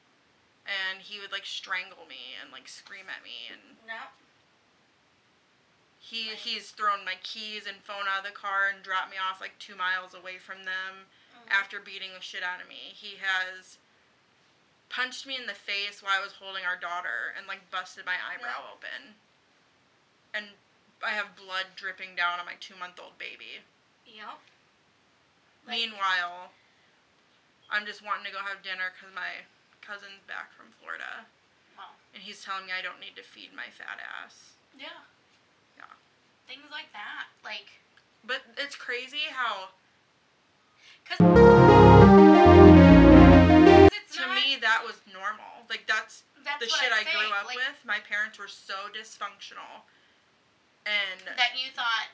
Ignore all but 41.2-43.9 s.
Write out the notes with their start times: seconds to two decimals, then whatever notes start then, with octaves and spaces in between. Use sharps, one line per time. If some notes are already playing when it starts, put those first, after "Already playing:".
Already playing: G#2 F3
41.35 C#2 A#4
41.58 C3
41.68 G#4
41.80 C#2
42.01 G3 G4
42.17 D#4
42.23 G3
42.35 F4
42.45 F2 D#4
42.67 F3 D#4
42.76 C#4
42.83 D#4
42.89 A#1
42.99 D#4
43.11 C4
43.17 F4
43.32 F2 D#4
43.50 F2 F4
43.66 G4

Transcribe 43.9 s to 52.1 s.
it's to not. me that was normal. Like that's that's the shit I'm grew up like, with. My parents were so dysfunctional. And That you thought